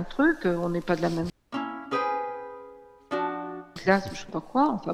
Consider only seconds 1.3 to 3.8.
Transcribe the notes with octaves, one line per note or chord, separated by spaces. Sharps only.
A#3 C#4 E4
C#4 G#4 B4 C5 G5 G#5
F3 D4 F#4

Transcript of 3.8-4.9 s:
classe, je sais pas quoi. Enfin